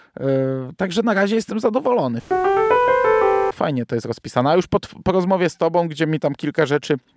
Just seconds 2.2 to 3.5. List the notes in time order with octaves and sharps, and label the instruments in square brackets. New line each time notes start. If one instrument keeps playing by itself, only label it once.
[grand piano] F#4
G4
A4
B4
C5
A4
G4